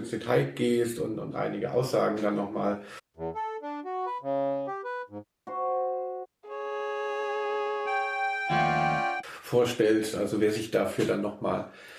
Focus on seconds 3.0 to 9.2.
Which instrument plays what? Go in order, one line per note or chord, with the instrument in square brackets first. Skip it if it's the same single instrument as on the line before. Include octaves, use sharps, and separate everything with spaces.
[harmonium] E2
A4
D4
F#4
B4
C#3
G4
B4
G#2
[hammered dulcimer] F#4 C5
[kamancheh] G#4 [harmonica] C#5
[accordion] G5
[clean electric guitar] D#2 F3 A3 [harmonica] C#4 F4 D5 [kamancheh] F#5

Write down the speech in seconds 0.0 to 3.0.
ins Detail gehst und, und einige Aussagen dann nochmal